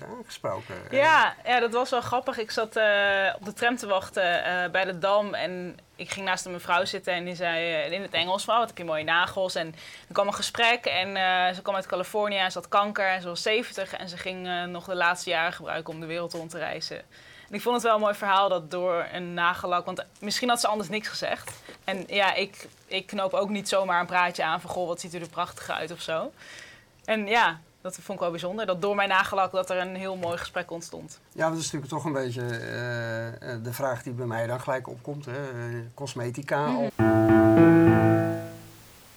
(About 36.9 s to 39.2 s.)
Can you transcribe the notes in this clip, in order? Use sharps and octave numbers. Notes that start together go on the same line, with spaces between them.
A2
A2
E3
A2